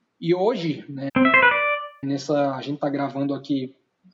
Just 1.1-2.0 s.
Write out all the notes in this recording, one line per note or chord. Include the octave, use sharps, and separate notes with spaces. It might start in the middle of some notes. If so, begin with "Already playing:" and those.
C4
E5
C5
B4
D5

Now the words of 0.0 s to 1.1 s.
E hoje, né?